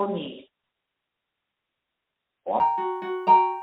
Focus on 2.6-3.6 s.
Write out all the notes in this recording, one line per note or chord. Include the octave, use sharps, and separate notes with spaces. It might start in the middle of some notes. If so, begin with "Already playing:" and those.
Already playing: G5 A#5
F#4
F#4
F#4 G5 A#5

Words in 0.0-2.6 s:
for me, or